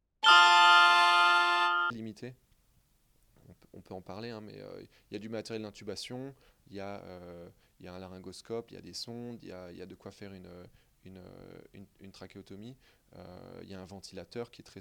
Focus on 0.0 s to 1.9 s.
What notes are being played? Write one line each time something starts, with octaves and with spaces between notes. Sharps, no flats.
F4 A5 D#6 F6 G7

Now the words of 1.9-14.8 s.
limitées. On peut, en parler, hein, mais il y a du matériel d'intubation, il y, y, a un laryngoscope, il y a des sondes, il y a, y a, de quoi faire une, une, une, trachéotomie, il y a un ventilateur qui est très